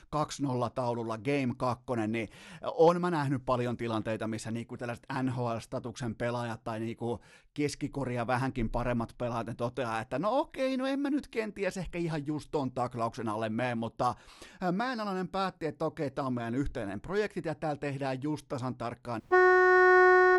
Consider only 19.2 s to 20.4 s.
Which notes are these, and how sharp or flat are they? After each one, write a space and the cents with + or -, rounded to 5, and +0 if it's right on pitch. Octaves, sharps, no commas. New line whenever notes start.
F#4 -15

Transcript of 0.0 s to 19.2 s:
2-0 taululla Game 2, niin on mä nähnyt paljon tilanteita, missä niinku tällaiset NHL-statuksen pelaajat tai niinku keskikoria vähänkin paremmat pelaajat toteaa, että no okei, no en mä nyt kenties ehkä ihan just ton taklauksen alle mene, mutta Mäenalainen päätti, että okei, tämä on meidän yhteinen projekti ja täällä tehdään just tasan tarkkaan